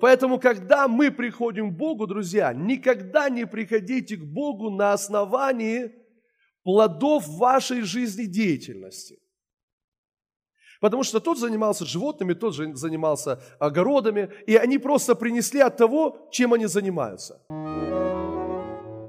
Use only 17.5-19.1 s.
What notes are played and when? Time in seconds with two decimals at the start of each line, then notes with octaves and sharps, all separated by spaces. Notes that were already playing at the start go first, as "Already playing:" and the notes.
Already playing: D#3
17.65 E2 D#5
17.88 F#3 C#5
18.11 E2 E4
18.33 F#3 F#4
18.47 F#4
18.56 A2 G#4
18.78 A2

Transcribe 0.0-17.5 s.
поэтому, когда мы приходим к Богу, друзья, никогда не приходите к Богу на основании плодов вашей жизнедеятельности. Потому что тот занимался животными, тот же занимался огородами, и они просто принесли от того, чем они занимаются.